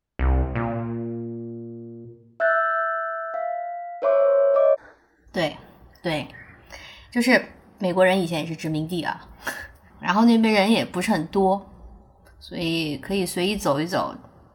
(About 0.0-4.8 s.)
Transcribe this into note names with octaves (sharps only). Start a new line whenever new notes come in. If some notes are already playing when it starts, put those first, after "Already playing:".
C2
A#2
E5 E6 F#6 G6 A6
F5
A#4 C5 C#5 E5 C6 D6
C#5 D#5 D6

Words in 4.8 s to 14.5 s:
对，对，就是美国人以前也是殖民地啊，然后那边人也不是很多，所以可以随意走一走，